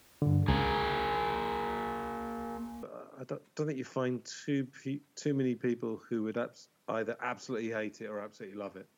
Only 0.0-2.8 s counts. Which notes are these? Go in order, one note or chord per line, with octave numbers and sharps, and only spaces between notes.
G2 D3
C#2 A#3 G#4